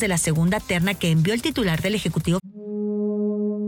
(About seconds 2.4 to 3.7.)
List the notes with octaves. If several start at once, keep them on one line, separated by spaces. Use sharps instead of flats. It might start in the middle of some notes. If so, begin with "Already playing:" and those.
F#3
G#3